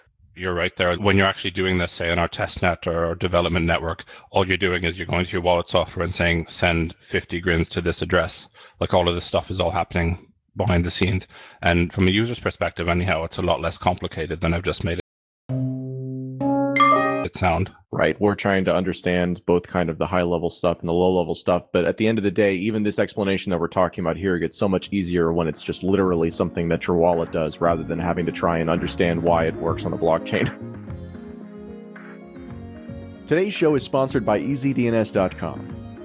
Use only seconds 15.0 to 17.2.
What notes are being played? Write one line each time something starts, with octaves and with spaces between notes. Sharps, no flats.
C3
C#4
D6 C7
G4 D#5